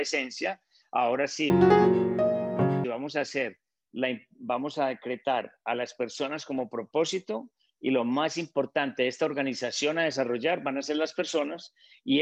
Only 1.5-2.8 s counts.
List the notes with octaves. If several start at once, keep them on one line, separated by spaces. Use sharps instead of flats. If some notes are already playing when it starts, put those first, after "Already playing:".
Already playing: F#2 C#3 F#3 F4
F#4
G#4
A#2 F#3
D#5
C#3 F#3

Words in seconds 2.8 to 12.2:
vamos a hacer, la, vamos a decretar a las personas como propósito y lo más importante de esta organización a desarrollar van a ser las personas y